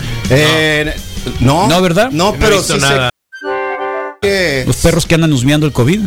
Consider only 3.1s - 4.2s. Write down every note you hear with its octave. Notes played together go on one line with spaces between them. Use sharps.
G6
D4 G4 C5 F#6
F#5
D4 G4 C5 G5
E5